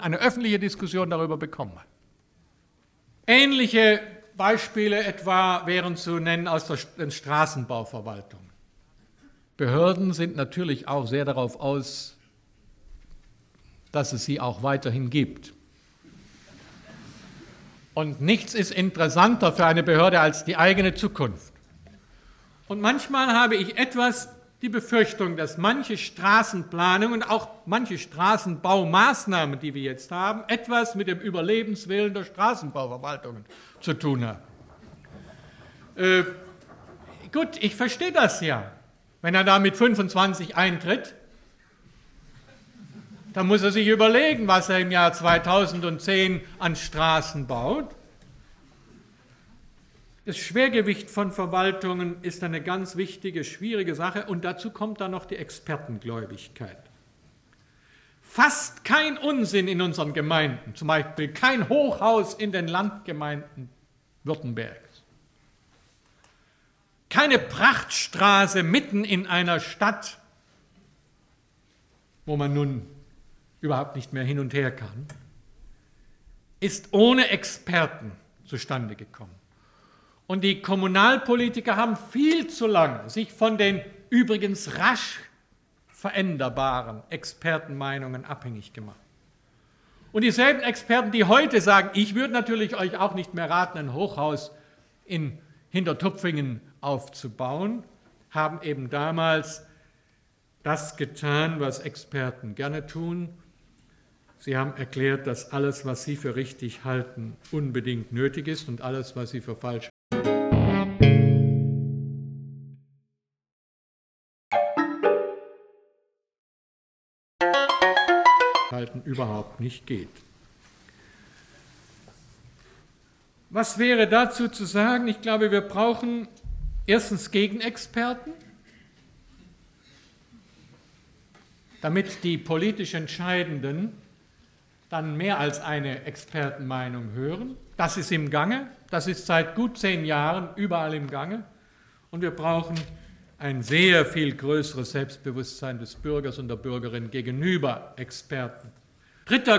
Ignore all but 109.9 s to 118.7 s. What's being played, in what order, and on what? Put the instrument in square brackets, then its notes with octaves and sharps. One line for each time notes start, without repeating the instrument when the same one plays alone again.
[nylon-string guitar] D2 G3 B3
C#4 D#4 G#4
[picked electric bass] D#2 A2
G3
[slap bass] A2 C#3
[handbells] D5 F5 G5 G#5 C#7
D4 E4 E6 G#6 A#6
G4 G#4 A#4 B4 D5 G#5
[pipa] F3
C#4
C6
F#3
G#5
F4
B5
B4
C6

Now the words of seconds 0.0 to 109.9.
eine öffentliche Diskussion darüber bekommen haben. Ähnliche Beispiele etwa wären zu nennen aus den Straßenbauverwaltungen. Behörden sind natürlich auch sehr darauf aus, dass es sie auch weiterhin gibt. Und nichts ist interessanter für eine Behörde als die eigene Zukunft. Und manchmal habe ich etwas die Befürchtung, dass manche Straßenplanung und auch manche Straßenbaumaßnahmen, die wir jetzt haben, etwas mit dem Überlebenswillen der Straßenbauverwaltungen zu tun haben. Äh, gut, ich verstehe das ja. Wenn er da mit 25 eintritt, dann muss er sich überlegen, was er im Jahr 2010 an Straßen baut. Das Schwergewicht von Verwaltungen ist eine ganz wichtige, schwierige Sache und dazu kommt dann noch die Expertengläubigkeit. Fast kein Unsinn in unseren Gemeinden, zum Beispiel kein Hochhaus in den Landgemeinden Württembergs, keine Prachtstraße mitten in einer Stadt, wo man nun überhaupt nicht mehr hin und her kann, ist ohne Experten zustande gekommen. Und die Kommunalpolitiker haben viel zu lange sich von den übrigens rasch veränderbaren Expertenmeinungen abhängig gemacht. Und dieselben Experten, die heute sagen, ich würde natürlich euch auch nicht mehr raten, ein Hochhaus in Hintertupfingen aufzubauen, haben eben damals das getan, was Experten gerne tun. Sie haben erklärt, dass alles, was sie für richtig halten, unbedingt nötig ist und alles, was sie für falsch